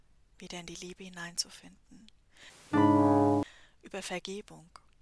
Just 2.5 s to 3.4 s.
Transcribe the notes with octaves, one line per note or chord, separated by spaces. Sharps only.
G#2 C#3 D4 B5